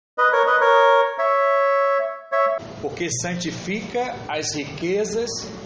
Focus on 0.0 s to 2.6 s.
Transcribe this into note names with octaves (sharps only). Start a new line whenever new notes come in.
B4 D#5
A#4 C#5
B4 D#5
A#4 C#5
C#5 E5
C#5 E5